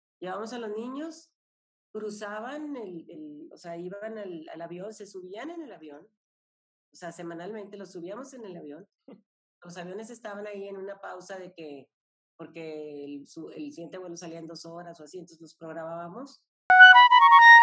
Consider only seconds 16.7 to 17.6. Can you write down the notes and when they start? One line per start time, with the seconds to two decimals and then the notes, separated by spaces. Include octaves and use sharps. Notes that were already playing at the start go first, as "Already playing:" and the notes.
Already playing: F#5
16.79 F#6
16.94 B5
17.10 A#5 B5
17.21 C#6
17.31 C#6
17.40 A#6